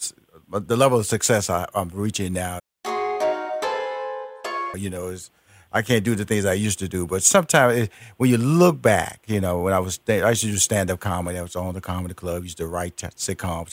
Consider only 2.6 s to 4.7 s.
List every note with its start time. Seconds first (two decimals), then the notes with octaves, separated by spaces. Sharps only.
2.85 F#4 G#4 C#5 C6
3.20 D#4 F#4 F5
3.62 A4 B4 C5 G#5
4.44 F4 C#5 C#6